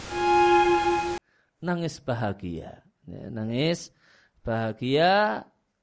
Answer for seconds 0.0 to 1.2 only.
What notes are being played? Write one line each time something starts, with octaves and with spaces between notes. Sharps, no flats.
F4 G#5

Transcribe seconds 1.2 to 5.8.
nangis bahagia. Ya, nangis bahagia